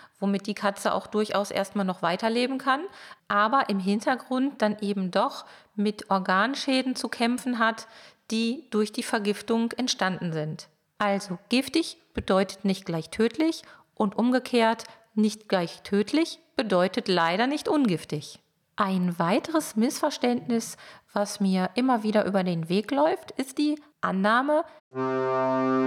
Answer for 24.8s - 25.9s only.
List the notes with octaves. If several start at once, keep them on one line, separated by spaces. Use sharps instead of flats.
C3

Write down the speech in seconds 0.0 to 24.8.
womit die Katze auch durchaus erstmal noch weiterleben kann, aber im Hintergrund dann eben doch mit Organschäden zu kämpfen hat, die durch die Vergiftung entstanden sind. Also giftig bedeutet nicht gleich tödlich und umgekehrt nicht gleich tödlich bedeutet leider nicht ungiftig. Ein weiteres Missverständnis, was mir immer wieder über den Weg läuft, ist die Annahme,